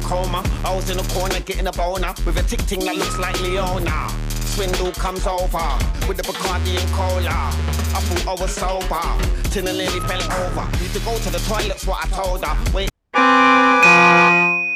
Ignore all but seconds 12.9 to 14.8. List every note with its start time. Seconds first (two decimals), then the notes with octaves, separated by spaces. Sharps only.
13.15 C4 B4 G#5 D6
13.83 F3 D#7